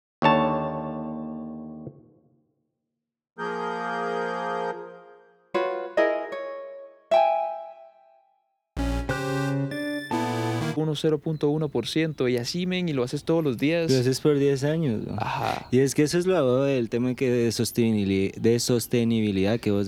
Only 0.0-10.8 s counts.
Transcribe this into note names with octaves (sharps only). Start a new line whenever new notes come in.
D#2 D3 C#5 A5
F3 A#3 G#4 A#4 G6
F4 F#4 B4 C#5
E4 G#4 A#4 D#5
C#5
E5 G5 G#5
A#1 C#4
C#3 G4 C5 F#6 G6
D4 A6
A#2 B3 E4 A4 A5
D#3 A#3 E4